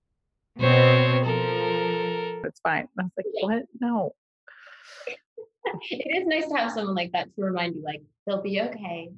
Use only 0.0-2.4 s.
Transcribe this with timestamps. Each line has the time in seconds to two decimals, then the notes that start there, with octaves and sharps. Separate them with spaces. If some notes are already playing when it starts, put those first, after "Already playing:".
0.60 B2 C4 C5 C#5
1.25 F3 A4 A#4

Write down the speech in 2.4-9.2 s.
It's fine. And I was like, what? No. it is nice to have someone like that to remind you, like, they'll be okay,